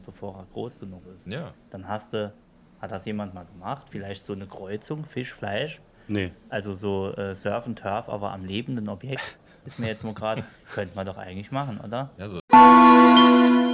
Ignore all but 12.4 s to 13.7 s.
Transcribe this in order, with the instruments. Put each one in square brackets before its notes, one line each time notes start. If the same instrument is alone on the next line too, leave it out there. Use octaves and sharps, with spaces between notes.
[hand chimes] B3 [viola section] E4 F4 B4 [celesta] A5 [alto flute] C#6
[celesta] G7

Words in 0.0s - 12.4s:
bevor er groß genug ist. Ja. Dann hast du, hat das jemand mal gemacht, vielleicht so eine Kreuzung, Fisch, Fleisch. Nee, Also so äh, Surf and Turf, aber am lebenden Objekt. Ist mir jetzt mal gerade, könnte man doch eigentlich machen, oder? Ja, so